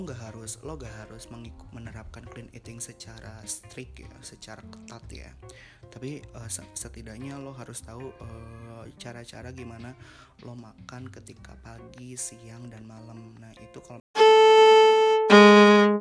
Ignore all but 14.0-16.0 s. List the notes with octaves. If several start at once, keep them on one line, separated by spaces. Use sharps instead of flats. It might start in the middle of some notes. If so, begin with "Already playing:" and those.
A4
G#3